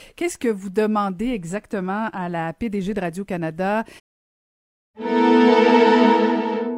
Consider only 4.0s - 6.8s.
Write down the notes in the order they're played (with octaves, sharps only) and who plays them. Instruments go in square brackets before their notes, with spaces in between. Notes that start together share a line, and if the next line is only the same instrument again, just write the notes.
[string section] A3 B3 E4 A4 A#4